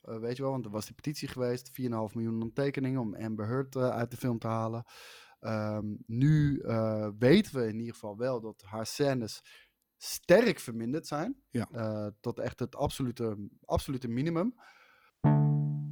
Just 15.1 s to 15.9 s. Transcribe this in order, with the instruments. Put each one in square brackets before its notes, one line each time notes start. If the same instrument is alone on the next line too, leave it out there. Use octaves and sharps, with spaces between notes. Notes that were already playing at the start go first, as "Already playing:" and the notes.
[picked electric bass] D3 A3 D4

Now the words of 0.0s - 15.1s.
eh, weet je wel, want er was die petitie geweest, 4,5 miljoen ondertekeningen om Amber Heard uit de film te halen. Ehm, nu weten we in ieder geval wel dat haar scènes sterk verminderd zijn. Ja. Tot echt het absolute, absolute minimum.